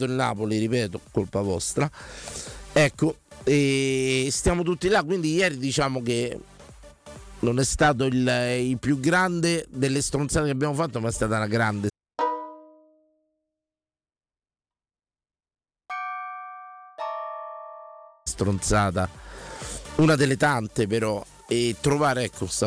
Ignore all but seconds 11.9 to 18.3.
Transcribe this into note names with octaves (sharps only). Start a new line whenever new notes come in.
D#4 B4
F#5 D6 G6 C#7 D7
D#5 E5 A5 A#5 C#6 D6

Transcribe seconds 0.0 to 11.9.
il Napoli, ripeto, colpa vostra. Ecco, e stiamo tutti là, quindi ieri diciamo che non è stato il, il, più grande delle stronzate che abbiamo fatto, ma è stata una grande